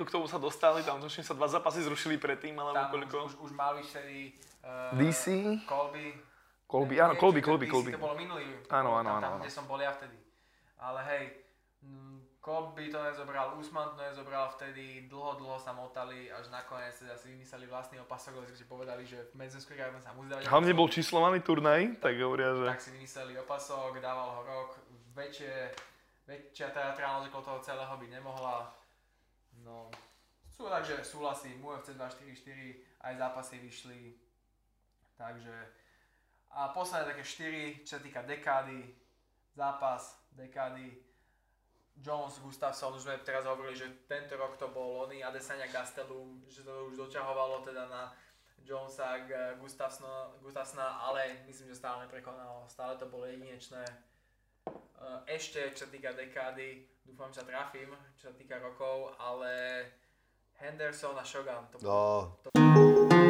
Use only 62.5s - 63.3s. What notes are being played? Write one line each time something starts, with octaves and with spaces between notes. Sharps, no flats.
D#3 B3
G#4
G#4
F3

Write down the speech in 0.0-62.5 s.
k tomu sa dostali, tam tuším sa dva zápasy zrušili predtým, alebo tam koľko. Už, už, už mali vtedy uh, DC? Colby. Colby, áno, Colby, Colby, Colby. to bolo minulý, áno, áno, tam, tam, áno. kde som bol ja vtedy. Ale hej, Colby to nezobral, Usman to nezobral vtedy, dlho, dlho sa motali, až nakoniec teda si vymysleli vlastný opasok, lebo si povedali, že v Square Garden sa musí dávať Hlavne bol číslovaný turnaj, tak hovoria, že... Tak si vymysleli opasok, dával ho rok, väčšie väčšia teatrálnosť okolo toho celého by nemohla. No, sú takže súhlasím, UFC 244 aj zápasy vyšli. Takže a posledné také 4, čo sa týka dekády, zápas, dekády, Jones, Gustafsson, už sme teraz hovorili, že tento rok to bol Lony, Adesanya Gastelum, že to už dočahovalo teda na Jonesa, Gustafsona, Gustafsona, ale myslím, že stále neprekonalo, stále to bolo jedinečné ešte, čo sa týka dekády, dúfam, že sa trafím, čo sa týka rokov, ale Henderson a Shogun, to, bol, no, to